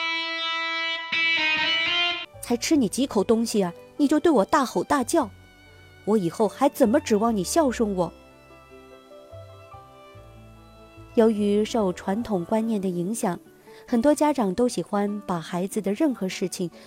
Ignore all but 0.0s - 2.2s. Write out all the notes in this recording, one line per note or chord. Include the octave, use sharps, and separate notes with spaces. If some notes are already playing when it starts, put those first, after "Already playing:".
Already playing: E4
E4
D#4
D#4
E4
F4